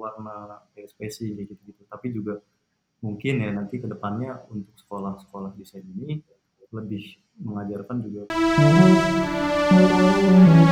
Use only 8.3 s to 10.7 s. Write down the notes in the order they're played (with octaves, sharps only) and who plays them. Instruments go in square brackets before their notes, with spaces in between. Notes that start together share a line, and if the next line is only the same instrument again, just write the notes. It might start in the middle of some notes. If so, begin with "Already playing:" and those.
Already playing: [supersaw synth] E4
[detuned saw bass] D3
E3
F#3
[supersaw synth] D4
[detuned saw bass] F#3
F#3
G3
[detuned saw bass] F#3 [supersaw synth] C#4
[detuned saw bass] E3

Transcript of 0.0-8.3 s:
warna kayak spacing kayak gitu gitu tapi juga mungkin ya nanti ke depannya untuk sekolah-sekolah desain ini lebih mengajarkan juga